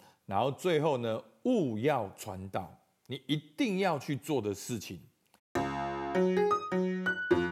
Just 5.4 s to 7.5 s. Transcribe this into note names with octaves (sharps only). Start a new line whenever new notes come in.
C#2
F#3
G#4
D#6
F#3
F#6
F2